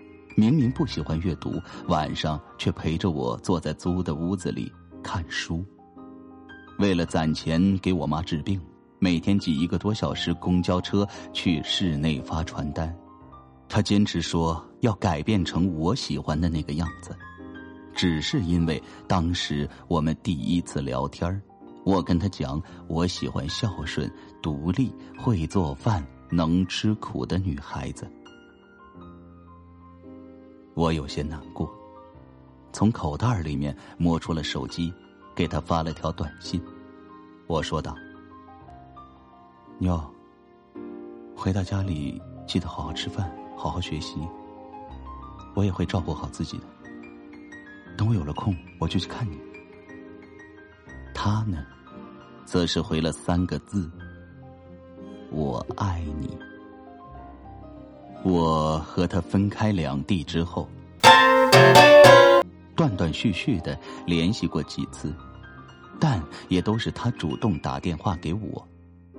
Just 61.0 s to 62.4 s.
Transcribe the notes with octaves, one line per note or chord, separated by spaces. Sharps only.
C4 A#4 C5 A5
C3 F3 F#3 A3
D4 F#4 B4 D5
C#4 F4 B4 C5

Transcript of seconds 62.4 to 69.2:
断断续续的联系过几次，但也都是他主动打电话给我。